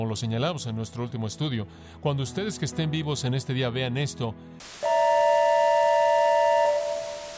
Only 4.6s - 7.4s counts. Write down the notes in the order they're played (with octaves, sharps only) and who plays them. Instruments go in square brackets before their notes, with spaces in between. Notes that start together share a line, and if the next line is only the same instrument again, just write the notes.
[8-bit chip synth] D5 E5 A#5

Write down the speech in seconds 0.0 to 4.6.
lo señalamos en nuestro último estudio, cuando ustedes que estén vivos en este día vean esto,